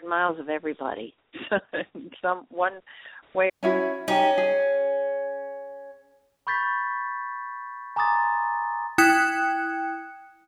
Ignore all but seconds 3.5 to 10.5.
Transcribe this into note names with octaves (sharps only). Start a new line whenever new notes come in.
C#4 E4 F#4
C#4 D#4 G4
G#4
B5 C#6 G6 A6 B6
G#5 A#5 C6 D6 D#6 A6
E4 G5 D#6 F#6 G#6 C#7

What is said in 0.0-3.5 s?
miles of everybody, some one way